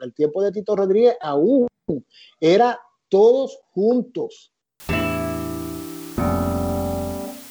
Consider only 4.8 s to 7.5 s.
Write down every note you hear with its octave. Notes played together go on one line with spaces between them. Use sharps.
E2 A2 E3 D4 E4 G4
F1 F2 A#2 G3 A3 B3 C#4